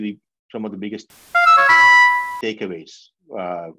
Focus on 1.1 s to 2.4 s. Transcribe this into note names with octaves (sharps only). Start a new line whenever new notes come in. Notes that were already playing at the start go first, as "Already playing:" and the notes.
F5
E6
C#5
B5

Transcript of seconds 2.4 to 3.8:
takeaways uh,